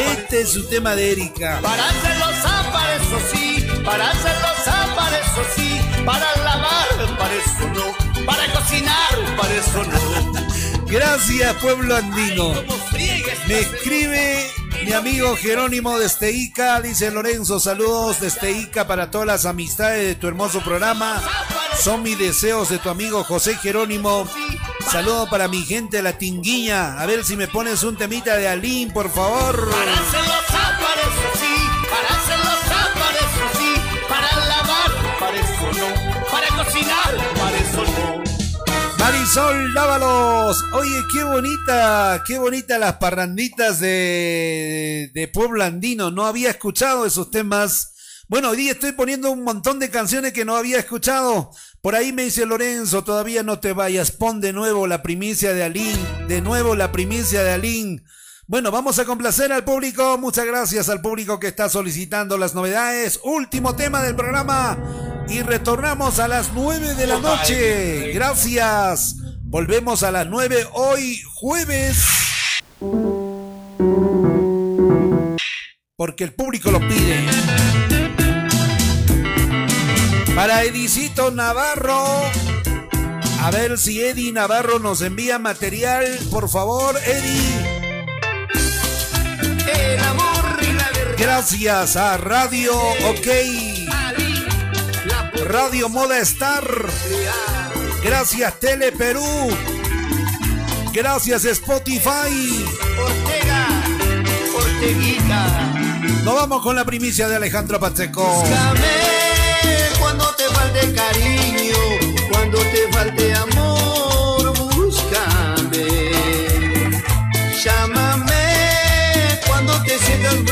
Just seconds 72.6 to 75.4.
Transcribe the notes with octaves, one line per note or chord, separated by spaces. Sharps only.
G3
A3
G3
F#3
G3
F#3
G3
F#3
E3
F#3
F#3
E3
F#3
E3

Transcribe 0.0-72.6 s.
Este es su tema de Erika. Para hacerlo zafar, eso sí, para hacerlo zafar, eso sí, para lavar, para eso no, para cocinar, para eso no. Gracias, pueblo andino. Me escribe mi amigo Jerónimo desde Ica, dice Lorenzo, saludos desde Ica para todas las amistades de tu hermoso programa. Son mis deseos de tu amigo José Jerónimo. Saludo para mi gente de la Tinguiña. A ver si me pones un temita de Alín, por favor. Marisol Dávalos. Oye, qué bonita, qué bonita las parranditas de, de Pueblo Andino. No había escuchado esos temas. Bueno, hoy día estoy poniendo un montón de canciones que no había escuchado. Por ahí me dice Lorenzo, todavía no te vayas. Pon de nuevo la primicia de Alín. De nuevo la primicia de Alín. Bueno, vamos a complacer al público. Muchas gracias al público que está solicitando las novedades. Último tema del programa. Y retornamos a las 9 de la noche. Gracias. Volvemos a las 9 hoy jueves.